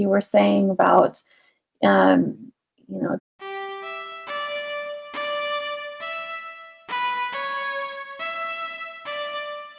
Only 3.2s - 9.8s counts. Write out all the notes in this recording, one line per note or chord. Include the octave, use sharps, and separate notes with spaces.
G4
E5
D5
D5
E5
B4
C#5
E5
D5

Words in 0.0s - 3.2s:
you were saying about. Um, you know,